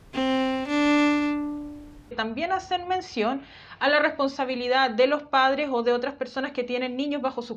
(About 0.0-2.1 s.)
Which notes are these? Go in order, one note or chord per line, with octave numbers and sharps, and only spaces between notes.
C4
D4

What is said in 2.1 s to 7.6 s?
también hacen mención a la responsabilidad de los padres o de otras personas que tienen niños bajo su